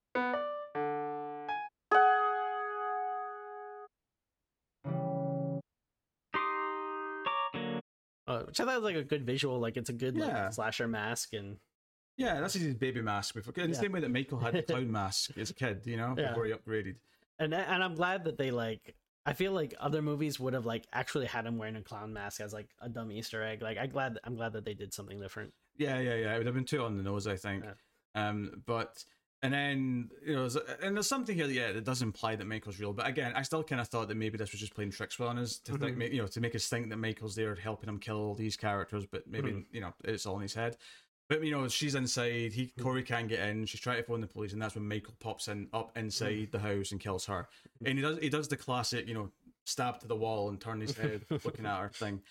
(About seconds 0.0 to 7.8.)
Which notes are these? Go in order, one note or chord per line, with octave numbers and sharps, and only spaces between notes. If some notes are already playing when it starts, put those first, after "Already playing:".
B3
D5
D3
G#5
G#4 F#5
C#3 E3 G3
D#4 G4 C6 D6 D#6
C#5 A#5 D6
D3 F#3 A#3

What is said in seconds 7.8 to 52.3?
uh, which I thought was like a good visual like it's a good like slasher mask and Yeah, that's his baby mask. Before, in the Yeah. same way that Michael had the clown mask as a kid, you know, Yeah. before he upgraded. and and I'm glad that they like. I feel like other movies would have like actually had him wearing a clown mask as like a dumb Easter egg. Like I glad I'm glad that they did something different. Yeah, yeah, yeah. It would have been too on the nose, I think. Yeah. Um, but and then you know, there's- and there's something here, yeah, that does imply that Michael's real. But again, I still kind of thought that maybe this was just playing tricks on us to think, Mhm. you know, to make us think that Michael's there helping him kill all these characters. But maybe Mhm. you know, it's all in his head. But you know, she's inside. He Mm-hmm. Corey can't get in. She's trying to phone the police, and that's when Michael pops in up inside the house and kills her. Mm-hmm. And he does he does the classic, you know, stab to the wall and turn his head looking at her thing.